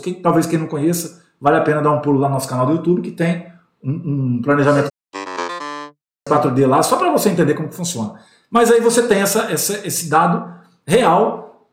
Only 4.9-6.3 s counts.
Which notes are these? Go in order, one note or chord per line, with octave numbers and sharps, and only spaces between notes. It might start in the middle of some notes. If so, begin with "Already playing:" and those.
G2
F#2
F2
F3
D3